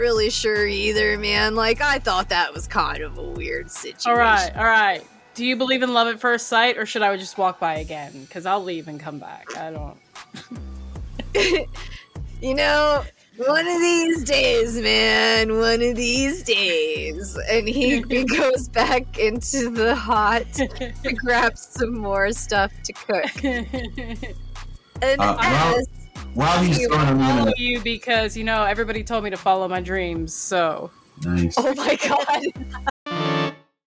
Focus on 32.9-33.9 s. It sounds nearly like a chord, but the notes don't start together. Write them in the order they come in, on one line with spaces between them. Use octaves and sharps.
D4 F3 D#3 A4 C#4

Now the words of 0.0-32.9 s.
really sure either, man. Like, I thought that was kind of a weird situation. all right, all right. Do you believe in love at first sight, or should I just walk by again? Because I'll leave and come back. I don't. You know, one of these days, man, one of these days. And he, he goes back into the hot to grab some more stuff to cook. And Uh, well- as While he's You throwing them in follow a you because you know everybody told me to follow my dreams. So nice. oh my god,